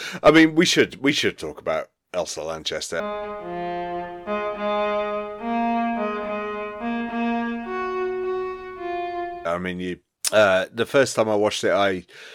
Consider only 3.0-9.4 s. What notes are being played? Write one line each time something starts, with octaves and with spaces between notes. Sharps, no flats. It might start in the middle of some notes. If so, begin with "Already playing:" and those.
Already playing: G#3
F3
G#3
G#3
A#3
G#3
G#3
A#3
A#3
F#4
F#4
F4